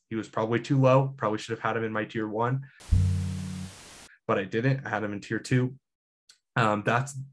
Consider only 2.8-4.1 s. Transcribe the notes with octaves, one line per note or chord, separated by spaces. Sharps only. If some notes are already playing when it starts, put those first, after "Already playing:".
F#2 D3